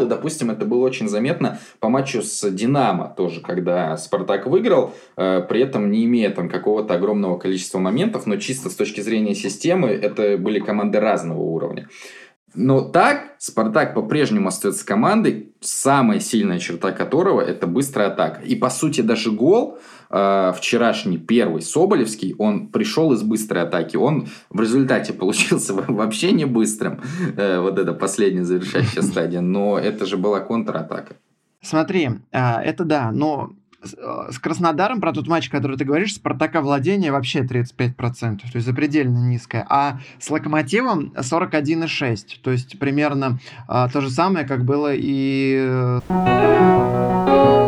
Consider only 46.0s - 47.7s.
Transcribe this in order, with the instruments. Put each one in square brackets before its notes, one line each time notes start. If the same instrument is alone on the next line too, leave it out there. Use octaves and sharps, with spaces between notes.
[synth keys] F#3
[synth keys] B2 [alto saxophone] F#4
[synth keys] E4 [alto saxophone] G#4
[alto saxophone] F#4
[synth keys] F#3
B2
F#3
F#3
[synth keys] C#4 [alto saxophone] G#4
[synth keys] B2